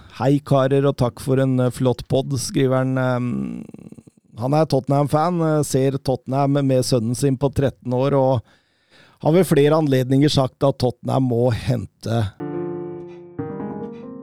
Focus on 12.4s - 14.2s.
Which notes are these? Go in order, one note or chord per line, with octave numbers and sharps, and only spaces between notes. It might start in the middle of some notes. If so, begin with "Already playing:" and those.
Already playing: D3 F3
F3
D#3
G3
G#3
G#3
A#3
C4